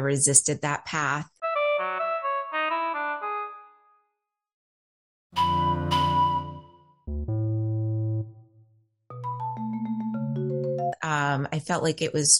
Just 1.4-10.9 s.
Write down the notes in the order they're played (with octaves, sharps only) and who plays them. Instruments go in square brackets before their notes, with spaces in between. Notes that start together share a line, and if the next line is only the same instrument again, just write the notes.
[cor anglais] E5
D5
F#3
E5
C#5
D#4
E4
D4
G#4
[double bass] F2 D3 [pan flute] B5
[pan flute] B5
[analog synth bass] D2
A2
[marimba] B2
B5
A5
A3
A#3
A3
A3
C#3
F#4
C5
C5
F5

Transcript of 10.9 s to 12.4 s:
Um, I felt like it was